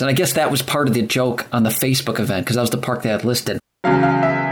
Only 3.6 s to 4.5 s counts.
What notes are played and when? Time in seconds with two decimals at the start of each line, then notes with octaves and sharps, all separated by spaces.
3.84 E2 C#3 F#3 F5
4.03 F5
4.23 E5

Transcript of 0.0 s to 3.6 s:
And I guess that was part of the joke on the Facebook event because that was the park they had listed.